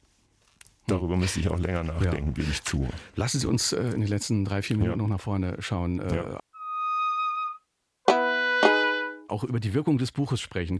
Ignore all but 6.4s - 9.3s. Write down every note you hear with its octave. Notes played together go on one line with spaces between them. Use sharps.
D#6
B3 E4 B4
D#4 G#4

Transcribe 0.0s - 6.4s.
Darüber müsste ich auch länger nachdenken, ja. gebe ich zu. Lassen Sie uns äh, in den letzten drei, vier Minuten ja. noch nach vorne schauen, äh, ja.